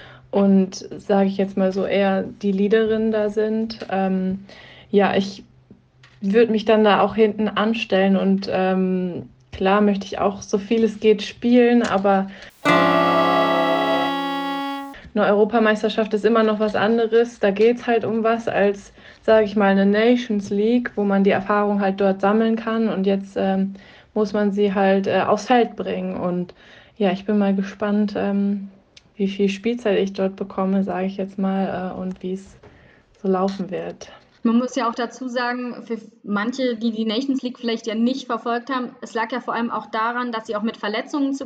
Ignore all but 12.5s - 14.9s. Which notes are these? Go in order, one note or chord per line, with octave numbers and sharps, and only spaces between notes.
G#2 F3 C#4 D4 E5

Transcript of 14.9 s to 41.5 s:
eine Europameisterschaft ist immer noch was anderes. Da geht es halt um was als, sage ich mal, eine Nations League, wo man die Erfahrung halt dort sammeln kann und jetzt ähm, muss man sie halt äh, aufs Feld bringen. Und ja, ich bin mal gespannt, ähm, wie viel Spielzeit ich dort bekomme, sage ich jetzt mal, äh, und wie es so laufen wird. Man muss ja auch dazu sagen, für manche, die die Nations League vielleicht ja nicht verfolgt haben, es lag ja vor allem auch daran, dass ihr auch mit Verletzungen zu